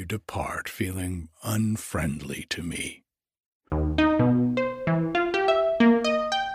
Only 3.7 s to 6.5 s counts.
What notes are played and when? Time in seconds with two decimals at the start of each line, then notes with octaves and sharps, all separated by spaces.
3.72 D#2
3.98 D#4
4.19 B2
4.57 C5
4.87 E3
5.15 F4
5.34 G4
5.48 E5
5.80 A#3
6.04 D#5
6.32 G5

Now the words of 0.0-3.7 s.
depart feeling unfriendly to me.